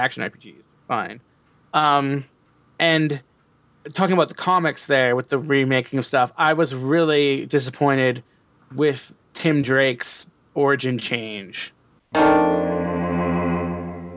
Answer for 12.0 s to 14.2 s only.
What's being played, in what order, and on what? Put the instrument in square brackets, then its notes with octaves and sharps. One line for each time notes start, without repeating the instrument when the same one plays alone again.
[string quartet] F2 [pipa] D#3 A3 D4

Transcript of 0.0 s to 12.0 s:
action rpgs fine um and talking about the comics there with the remaking of stuff i was really disappointed with tim drake's origin change